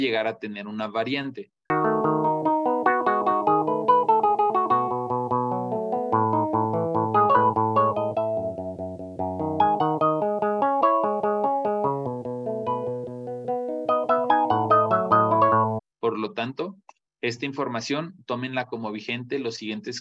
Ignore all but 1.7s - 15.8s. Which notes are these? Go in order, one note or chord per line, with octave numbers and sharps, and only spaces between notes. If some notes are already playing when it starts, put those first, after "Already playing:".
Already playing: D#3 F#4
A3
D#3
D#4
D#4
B3
B3 F#4
G#3 F#4
D#4 F#4
D#3 G#4
A3 B4
D#3 B4
A3 A4
G#4
A3
G#4
A3
F#4
B2 F#4
B2
B2
B2
F#3
A3
B3
A2
D#4
A2
E3
A2
G#3 G#4
C#5
A2 B4
A2
G#3 C#5
A2 D#5
A2 E5
F#2
F#2
F#2
F#2
F#2
D#3
G#3 G#5
D#3 F#5
D#3 D#5
G#3
G#3
C#4
E4 C#5
G#3
G#3
C#4
G#3
C#3
B2
B2
A3
B2 B4
B2
B2
B3
B3
D#4
B3 D#5
B3 E5
D#4 G#5
A2 F#5
A3 D#5
F#3 E5
A2 D#5
E4
C#5
A2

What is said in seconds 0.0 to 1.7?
llegar a tener una variante.